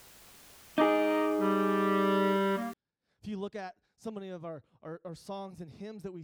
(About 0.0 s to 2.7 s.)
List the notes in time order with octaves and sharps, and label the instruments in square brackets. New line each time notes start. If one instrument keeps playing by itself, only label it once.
[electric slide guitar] D#4 G#4 [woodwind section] D#5 A#5 D6
[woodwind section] G3 G4
A#3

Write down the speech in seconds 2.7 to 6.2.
If you look at so many of our, our, our songs and hymns that we